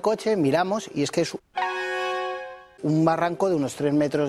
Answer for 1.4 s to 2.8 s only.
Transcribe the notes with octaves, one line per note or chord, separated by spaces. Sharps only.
F#4 C5 F#5 G#5 A#5